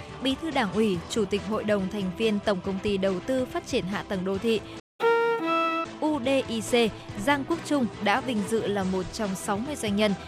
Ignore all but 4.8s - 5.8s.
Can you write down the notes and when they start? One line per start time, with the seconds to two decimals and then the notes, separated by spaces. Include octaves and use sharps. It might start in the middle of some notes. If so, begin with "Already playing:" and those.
5.00 A#4
5.43 E4 E5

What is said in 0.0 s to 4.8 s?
Bí thư Đảng ủy, Chủ tịch Hội đồng thành viên Tổng công ty Đầu tư Phát triển Hạ tầng Đô thị